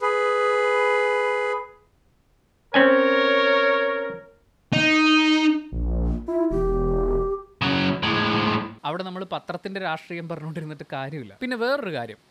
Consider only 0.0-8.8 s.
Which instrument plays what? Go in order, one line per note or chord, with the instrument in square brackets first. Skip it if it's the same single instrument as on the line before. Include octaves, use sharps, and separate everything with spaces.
[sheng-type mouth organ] G#4 B4
[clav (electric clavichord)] C4 C#4 G#5 [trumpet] A#4 [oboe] C#5
[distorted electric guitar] D#4
[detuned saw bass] A#1
[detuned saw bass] E4 [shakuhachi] F4
[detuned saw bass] E1 [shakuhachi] G4
[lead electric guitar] C#3 F#3
A2 G#3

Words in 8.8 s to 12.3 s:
അവിടെ നമ്മൾ പത്രത്തിന്റെ രാഷ്ട്രീയം പറഞ്ഞുകൊണ്ടിരുന്നിട്ട് കാര്യമില്ല. പിന്നെ വേറൊരു കാര്യം.